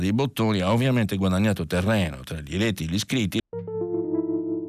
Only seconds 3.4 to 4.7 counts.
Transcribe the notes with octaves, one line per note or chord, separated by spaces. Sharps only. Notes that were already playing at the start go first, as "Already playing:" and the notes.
G#2 F3 A#4
A4
F4
E4
D#4
E4